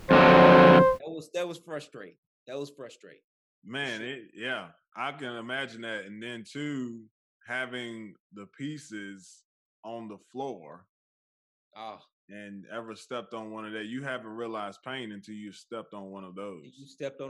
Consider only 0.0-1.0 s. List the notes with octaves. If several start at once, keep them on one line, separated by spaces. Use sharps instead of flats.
F2 D3 F#3 C5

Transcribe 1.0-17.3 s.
was that was frustrating. That was frustrating. Man, it yeah, I can imagine that. And then too, having the pieces on the floor. Oh. And ever stepped on one of that, you haven't realized pain until you stepped on one of those. You stepped on